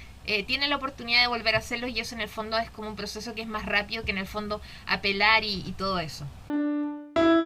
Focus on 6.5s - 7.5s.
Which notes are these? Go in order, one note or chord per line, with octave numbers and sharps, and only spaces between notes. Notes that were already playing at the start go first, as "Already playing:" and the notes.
Already playing: D4
E4